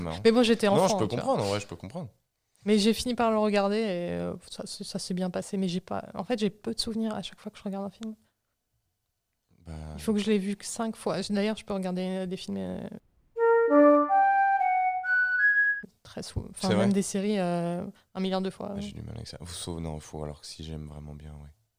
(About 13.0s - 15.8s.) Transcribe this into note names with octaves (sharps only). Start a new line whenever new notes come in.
A#4
D4
G5
F#5
F#6
G#6